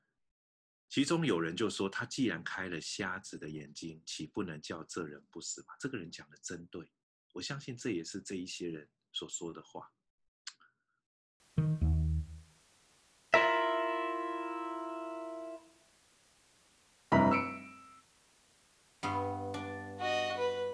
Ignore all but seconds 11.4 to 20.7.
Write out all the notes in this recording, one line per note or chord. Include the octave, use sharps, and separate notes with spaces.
D#3
D#2
E4 F4 A#4 E5
F1 G2 E4 A#5 B5 B6
E6 C#7 D7
G2 B3 C6
D4
F#4 D#5
B4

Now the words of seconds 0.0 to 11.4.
其中有人就说：“他既然开了瞎子的眼睛，岂不能叫这人不死吗？”这个人讲的真对，我相信这也是这一些人所说的话。